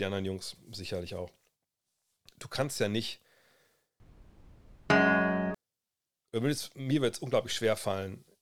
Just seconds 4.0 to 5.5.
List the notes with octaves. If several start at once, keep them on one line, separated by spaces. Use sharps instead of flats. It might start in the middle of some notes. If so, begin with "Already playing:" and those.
F#2 G#3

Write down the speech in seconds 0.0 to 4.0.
die anderen Jungs sicherlich auch, du kannst ja nicht,